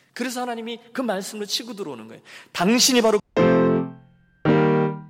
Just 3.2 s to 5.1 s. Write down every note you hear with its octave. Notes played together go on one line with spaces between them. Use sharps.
C3 F3 A3 C5
D#3 G3 A#3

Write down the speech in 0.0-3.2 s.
그래서 하나님이 그 말씀을 치고 들어오는 거예요. 당신이 바로